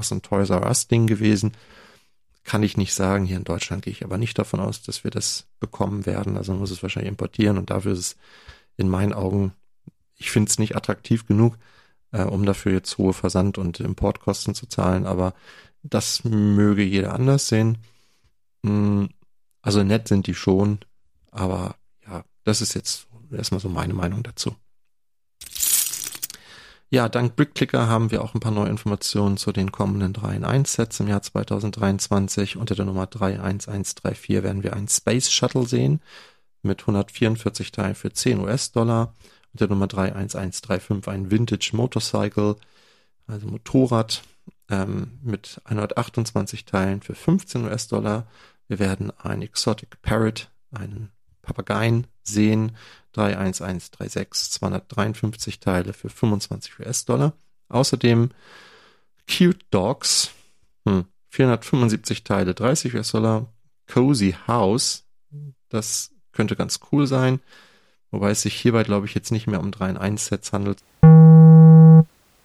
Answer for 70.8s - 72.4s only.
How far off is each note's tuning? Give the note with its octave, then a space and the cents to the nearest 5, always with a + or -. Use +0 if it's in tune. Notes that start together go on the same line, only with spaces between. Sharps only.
E3 -45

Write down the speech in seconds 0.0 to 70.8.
so ein Toys R Us Ding gewesen. Kann ich nicht sagen. Hier in Deutschland gehe ich aber nicht davon aus, dass wir das bekommen werden. Also man muss es wahrscheinlich importieren und dafür ist es in meinen Augen, ich finde es nicht attraktiv genug, äh, um dafür jetzt hohe Versand- und Importkosten zu zahlen. Aber das möge jeder anders sehen. Mm, also nett sind die schon, aber ja, das ist jetzt erstmal so meine Meinung dazu. Ja, dank BrickClicker haben wir auch ein paar neue Informationen zu den kommenden 3 in 1 Sets im Jahr 2023. Unter der Nummer 31134 werden wir einen Space Shuttle sehen mit 144 Teilen für 10 US-Dollar. Unter der Nummer 31135 ein Vintage Motorcycle, also Motorrad ähm, mit 128 Teilen für 15 US-Dollar. Wir werden ein Exotic Parrot, einen Papageien sehen 31136, 253 Teile für 25 US-Dollar. Außerdem Cute Dogs, hm, 475 Teile, 30 US-Dollar. Cozy House, das könnte ganz cool sein. Wobei es sich hierbei, glaube ich, jetzt nicht mehr um 3 in 1 Sets handelt,